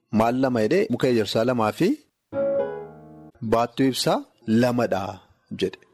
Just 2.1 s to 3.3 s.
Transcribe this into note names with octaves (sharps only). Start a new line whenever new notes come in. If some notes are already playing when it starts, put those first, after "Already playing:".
D#2 D#3 A3 C#4 E4
C#5
G#4 B4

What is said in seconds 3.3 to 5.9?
baattuu ibsaa lamadha jedhe.